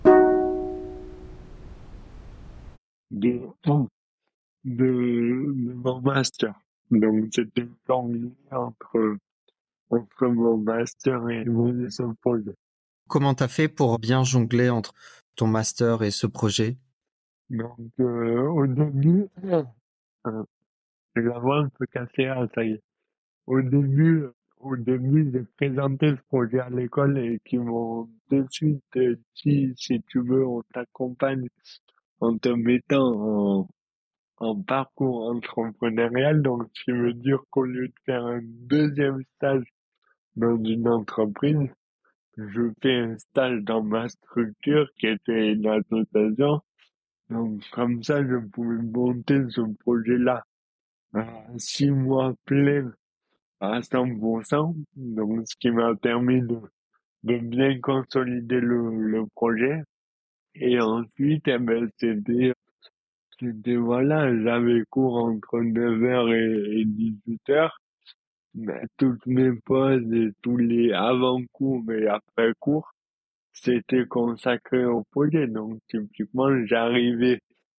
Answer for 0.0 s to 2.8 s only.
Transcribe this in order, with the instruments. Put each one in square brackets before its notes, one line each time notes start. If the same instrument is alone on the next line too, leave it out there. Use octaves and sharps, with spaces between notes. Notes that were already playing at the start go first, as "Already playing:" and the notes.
[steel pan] D#4 F#4